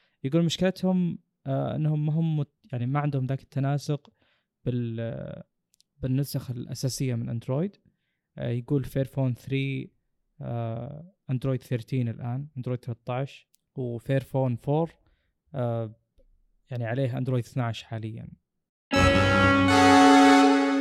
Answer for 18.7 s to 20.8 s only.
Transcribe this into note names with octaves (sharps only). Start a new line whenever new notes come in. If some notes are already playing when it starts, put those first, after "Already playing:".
C2 F#2 C#4 E6
G2
G#4 A4 F#5